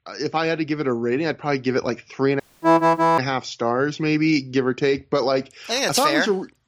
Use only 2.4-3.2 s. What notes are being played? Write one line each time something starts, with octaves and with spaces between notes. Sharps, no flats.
E3 E4
E3 E4
E3 E4